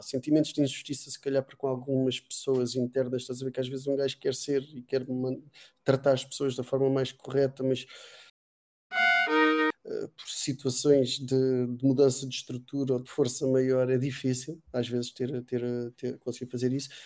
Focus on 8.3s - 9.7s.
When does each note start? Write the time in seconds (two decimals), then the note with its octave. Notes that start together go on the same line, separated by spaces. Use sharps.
8.93 F5 F#5
9.29 D#4 A#4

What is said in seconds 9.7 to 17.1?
por situações de, de, mudança de estrutura ou de força maior é difícil às vezes ter, ter, ter conseguir fazer isso.